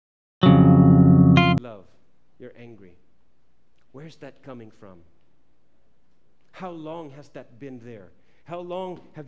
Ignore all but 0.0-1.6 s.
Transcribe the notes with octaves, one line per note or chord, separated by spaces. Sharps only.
F2 C#3 F#3
F4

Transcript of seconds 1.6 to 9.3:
love, you're angry. Where's that coming from? How long has that been there? How long have